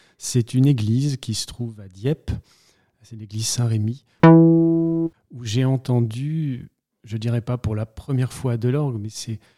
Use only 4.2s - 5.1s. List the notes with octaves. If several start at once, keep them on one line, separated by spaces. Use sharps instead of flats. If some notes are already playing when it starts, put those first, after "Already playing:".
E3